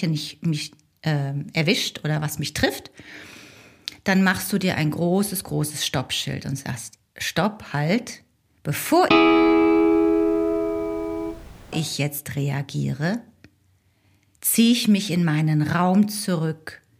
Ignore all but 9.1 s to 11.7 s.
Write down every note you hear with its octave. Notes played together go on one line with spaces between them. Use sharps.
E4 G#4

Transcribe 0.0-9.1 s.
ja nicht mich, äh, erwischt oder was mich trifft, dann machst du dir ein großes, großes Stoppschild und sagst, stopp, halt, bevor